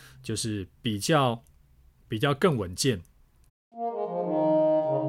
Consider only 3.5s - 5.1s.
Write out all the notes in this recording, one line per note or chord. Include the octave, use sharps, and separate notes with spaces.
A#3
G#3
F3
D#3
C#3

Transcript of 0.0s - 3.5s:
就是比较比较更稳健，